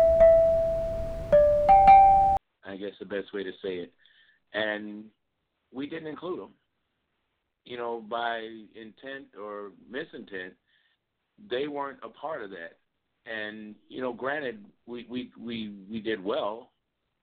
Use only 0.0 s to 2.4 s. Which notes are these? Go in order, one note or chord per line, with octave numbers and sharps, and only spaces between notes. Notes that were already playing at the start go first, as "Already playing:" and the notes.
Already playing: E5
E5
D5
G5
G5